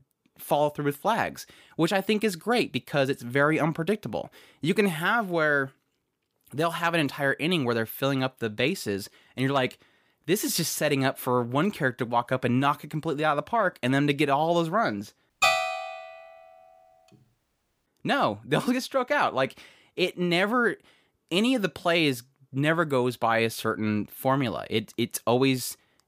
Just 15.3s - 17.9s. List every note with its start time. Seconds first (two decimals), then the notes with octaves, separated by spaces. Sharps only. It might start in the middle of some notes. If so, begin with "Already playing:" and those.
15.42 E5 F#5 G5 D6 D#6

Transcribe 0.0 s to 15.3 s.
follow through with flags, which I think is great because it's very unpredictable. You can have where they'll have an entire inning where they're filling up the bases, and you're like, this is just setting up for one character to walk up and knock it completely out of the park, and then to get all those runs.